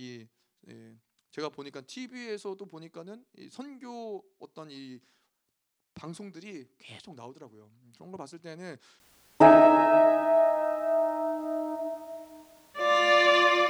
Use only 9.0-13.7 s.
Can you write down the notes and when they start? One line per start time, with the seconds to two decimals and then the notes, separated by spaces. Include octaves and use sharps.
9.40 D#4 E5 G#5
12.78 F4 D5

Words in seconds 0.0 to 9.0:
이 예, 제가 보니까 TV에서도 보니까는 이 선교 어떤 이 방송들이 계속 나오더라고요. 그런 걸 봤을 때는